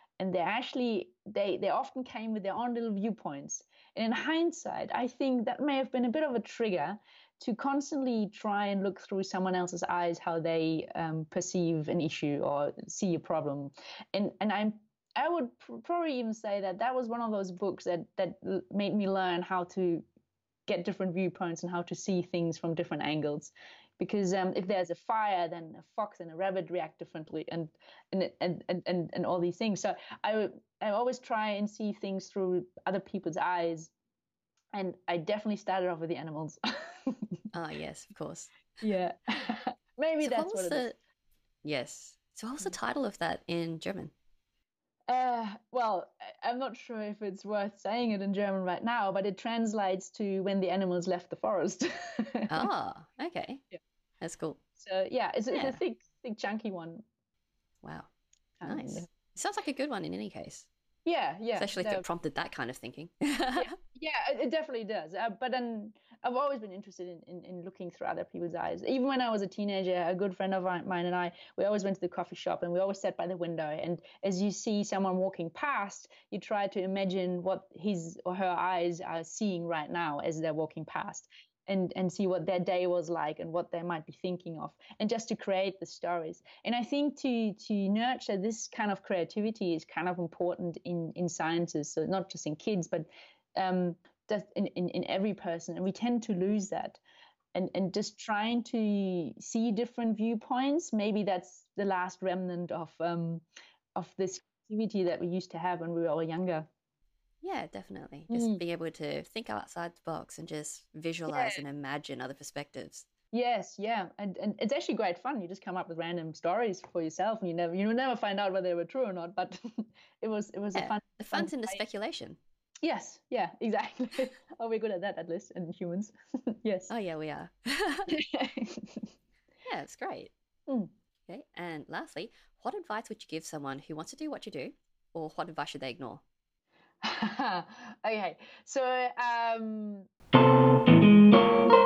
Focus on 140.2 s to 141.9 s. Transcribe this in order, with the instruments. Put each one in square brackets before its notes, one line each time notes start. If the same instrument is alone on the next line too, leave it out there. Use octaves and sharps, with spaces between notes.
[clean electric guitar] C3 B3 A4 C5
A2 E3 B3
G#3
A#3 F4 C#5
A#4 C5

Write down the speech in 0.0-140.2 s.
and they actually they they often came with their own little viewpoints. And in hindsight, I think that may have been a bit of a trigger to constantly try and look through someone else's eyes how they um, perceive an issue or see a problem and and i'm i would pr- probably even say that that was one of those books that that made me learn how to get different viewpoints and how to see things from different angles because um, if there's a fire then a fox and a rabbit react differently and and and and, and, all these things so i i always try and see things through other people's eyes and i definitely started off with the animals Ah, yes, of course. Yeah. Maybe so that's what, what the... Yes. So what was the mm. title of that in German? Uh, well, I'm not sure if it's worth saying it in German right now, but it translates to when the animals left the forest. ah, okay. Yeah. That's cool. So yeah, it's, yeah. it's a thick, thick, chunky one. Wow. Nice. It sounds like a good one in any case. Yeah, yeah. Especially if it prompted that kind of thinking. yeah, yeah, it definitely does. Uh, but then I've always been interested in, in, in, looking through other people's eyes. Even when I was a teenager, a good friend of mine and I, we always went to the coffee shop and we always sat by the window. And as you see someone walking past, you try to imagine what his or her eyes are seeing right now as they're walking past and and see what their day was like and what they might be thinking of and just to create the stories. And i think to to nurture this kind of creativity is kind of important in in sciences so not just in kids but um in, in, in every person. And we tend to lose that. And and just trying to see different viewpoints maybe that's the last remnant of um of this creativity that we used to have when we were all younger yeah, definitely. Just mm. being able to think outside the box and just visualize yeah. and imagine other perspectives. Yes, yeah, and and it's actually great fun. You just come up with random stories for yourself, and you never you never find out whether they were true or not. But it was it was yeah, a fun. The fun's fun in the speculation. Yes, yeah, exactly. oh, we're good at that at least, and humans. yes. Oh yeah, we are. yeah, it's great. Mm. Okay, and lastly, what advice would you give someone who wants to do what you do, or what advice should they ignore? okay, so um,